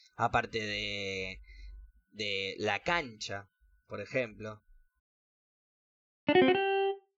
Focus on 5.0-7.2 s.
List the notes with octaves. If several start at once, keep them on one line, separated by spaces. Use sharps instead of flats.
D4
F#4
C4
F#4
G4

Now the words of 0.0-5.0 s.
aparte de, de la cancha, por ejemplo.